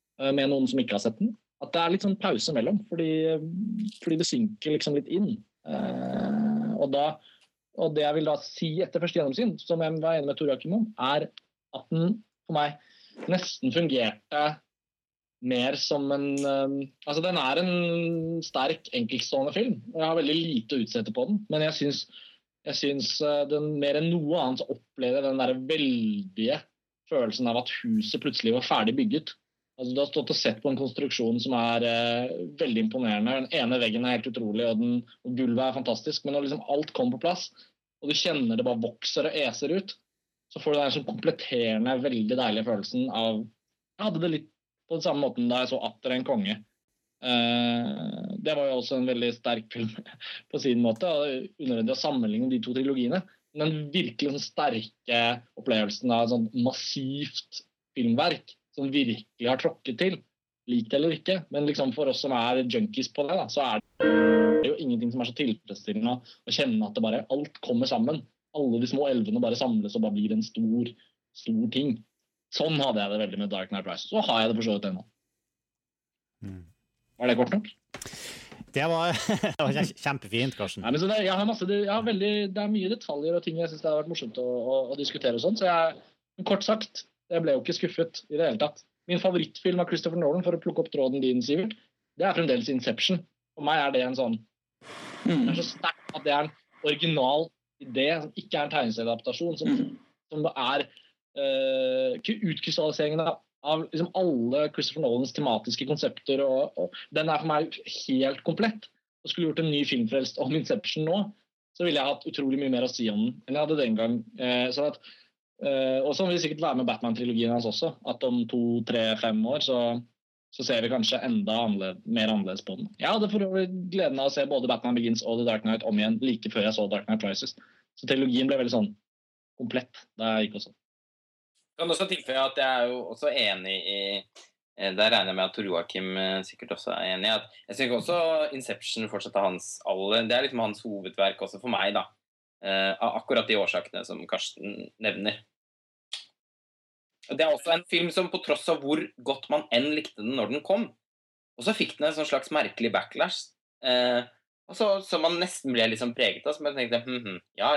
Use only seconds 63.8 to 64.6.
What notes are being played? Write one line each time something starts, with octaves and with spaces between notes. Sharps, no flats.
A3 D#4 A#4 C5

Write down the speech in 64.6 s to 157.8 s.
det jo ingenting som er så tilfredsstillende å kjenne at det bare alt kommer sammen. Alle de små elvene bare samles og bare blir en stor, stor ting. Sånn hadde jeg det veldig med Dark Night Rises. Så har jeg det for så vidt ennå. Mm. Var det kort nok? Det var, det var kjempefint, Karsten. Nei, det, jeg har masse, jeg har veldig, det er mye detaljer og ting jeg syns det har vært morsomt å, å, å diskutere. og sånn, så jeg, Kort sagt, jeg ble jo ikke skuffet i det hele tatt. Min favorittfilm av Christopher Nolan, for å plukke opp tråden din, Sivert, det er fremdeles 'Inception'. For meg er det en sånn mm. Det er så sterkt at det er en original idé som ikke er en tegneserieadaptasjon. Som, mm. som er uh, utkrystalliseringen av, av liksom alle Christopher Nolans tematiske konsepter. Og, og, Den er for meg helt komplett. Og skulle gjort en ny filmfrelst om Inception nå, så ville jeg hatt utrolig mye mer å si om den enn jeg hadde den gang. Eh, sånn at eh, og sånn vil det sikkert være med Batman-trilogien hans også. At om to, tre, fem år så, så ser vi kanskje enda annerledes, mer annerledes på den. Jeg hadde for øvrig gleden av å se både Batman Begins og The Dark Knight om igjen like før jeg så Dark Knight Rises. Så trilogien ble veldig sånn komplett da jeg gikk også. Jeg kan også tilføye at jeg er jo også enig i eh, Der regner jeg med at Tor Joakim eh, sikkert også er enig i at jeg syns også Inception fortsatt er hans aller Det er liksom hans hovedverk også for meg, da. Av akkurat de årsakene som Karsten nevner. Det er også en film som på tross av hvor godt man enn likte den når den kom, og så fikk den en sånn slags merkelig backlash. Eh, og så, så, man nesten ble liksom preget av, så man tenkte hm, hm, ja